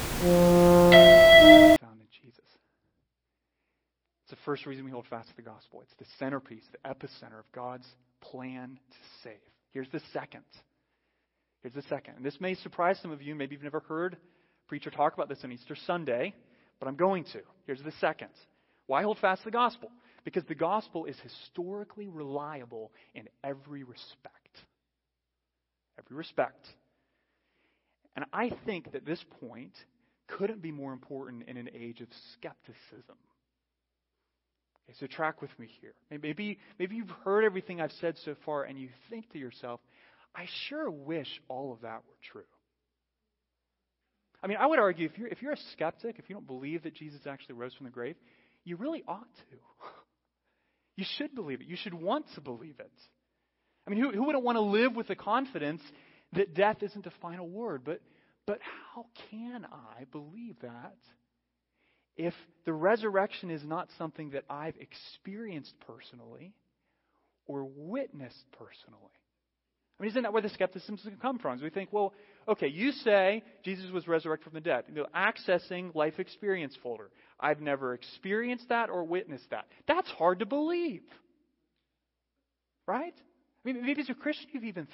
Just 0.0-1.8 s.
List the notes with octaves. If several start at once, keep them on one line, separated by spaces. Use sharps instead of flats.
F3
E5
D#4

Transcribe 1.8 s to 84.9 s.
found in Jesus. It's the first reason we hold fast to the gospel. It's the centerpiece, the epicenter of God's plan to save. Here's the second. Here's the second. And this may surprise some of you. Maybe you've never heard a preacher talk about this on Easter Sunday, but I'm going to. Here's the second. Why hold fast to the gospel? Because the gospel is historically reliable in every respect. Every respect. And I think that this point couldn't be more important in an age of skepticism. Okay, so track with me here. Maybe, maybe you've heard everything I've said so far and you think to yourself, I sure wish all of that were true. I mean, I would argue if you're, if you're a skeptic, if you don't believe that Jesus actually rose from the grave, you really ought to. You should believe it. You should want to believe it. I mean, who, who wouldn't want to live with the confidence that death isn't the final word? But, but how can I believe that if the resurrection is not something that I've experienced personally or witnessed personally? I mean, isn't that where the skepticism can come from? we think, well, okay, you say Jesus was resurrected from the dead. You know, accessing life experience folder. I've never experienced that or witnessed that. That's hard to believe. Right? I mean, maybe as a Christian you've even